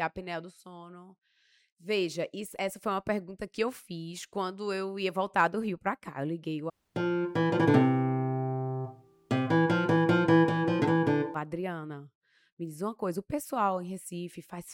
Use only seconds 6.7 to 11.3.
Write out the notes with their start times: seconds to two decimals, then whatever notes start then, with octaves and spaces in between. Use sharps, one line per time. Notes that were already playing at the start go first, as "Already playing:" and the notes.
6.96 F3
7.35 E3
7.52 F3
7.60 E3
7.67 D3
7.74 C3
9.31 C3
9.50 E3
9.70 F3
9.89 E3
10.09 F3
10.28 E3
10.48 E3
10.68 F3
10.82 D3
10.87 E3
11.07 D3